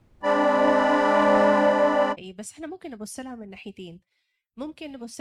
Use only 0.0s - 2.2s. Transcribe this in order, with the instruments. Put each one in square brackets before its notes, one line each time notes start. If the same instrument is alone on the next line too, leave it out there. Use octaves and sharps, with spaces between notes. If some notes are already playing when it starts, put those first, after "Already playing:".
[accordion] G#3 C4 D4 D5 B5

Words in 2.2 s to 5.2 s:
إيه بس إحنا ممكن نبص لها من ناحيتين. ممكن نبص